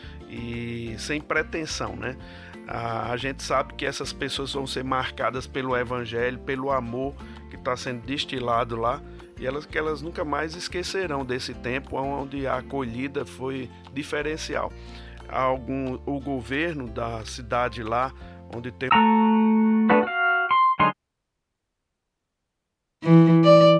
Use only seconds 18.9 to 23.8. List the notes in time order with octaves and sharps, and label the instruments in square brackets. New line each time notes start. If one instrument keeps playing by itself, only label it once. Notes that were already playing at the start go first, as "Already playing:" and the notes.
[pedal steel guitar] A3 F#4 A#5 E6
A3 B3 D4 F#4 B4
F#4 F5
C6
D3 F#3 G#3 D#4 C6
[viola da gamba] E3
D5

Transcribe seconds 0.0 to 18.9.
e sem pretensão, né? A, a gente sabe que essas pessoas vão ser marcadas pelo evangelho, pelo amor que está sendo destilado lá e elas que elas nunca mais esquecerão desse tempo onde a acolhida foi diferencial. Algum, o governo da cidade lá onde tem